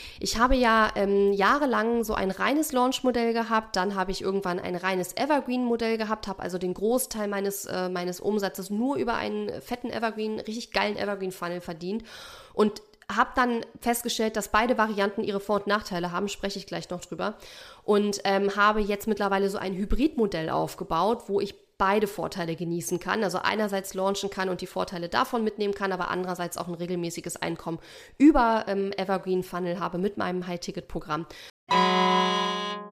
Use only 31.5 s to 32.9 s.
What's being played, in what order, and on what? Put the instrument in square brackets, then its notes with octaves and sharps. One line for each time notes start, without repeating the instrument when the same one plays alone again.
[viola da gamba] F#3 [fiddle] G#3 [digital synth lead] B5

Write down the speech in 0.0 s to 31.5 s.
Ich habe ja ähm, jahrelang so ein reines Launch-Modell gehabt, dann habe ich irgendwann ein reines Evergreen-Modell gehabt, habe also den Großteil meines, äh, meines Umsatzes nur über einen fetten Evergreen, richtig geilen Evergreen-Funnel verdient und habe dann festgestellt, dass beide Varianten ihre Vor- und Nachteile haben, spreche ich gleich noch drüber. Und ähm, habe jetzt mittlerweile so ein Hybridmodell aufgebaut, wo ich beide Vorteile genießen kann. Also einerseits launchen kann und die Vorteile davon mitnehmen kann, aber andererseits auch ein regelmäßiges Einkommen über ähm, Evergreen Funnel habe mit meinem High-Ticket-Programm.